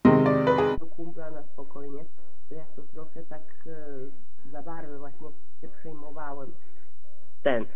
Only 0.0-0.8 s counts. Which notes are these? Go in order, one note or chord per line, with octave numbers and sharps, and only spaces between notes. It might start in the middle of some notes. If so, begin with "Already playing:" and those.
C3 D#3 G#3 C4 D#5
D5
B4
G#4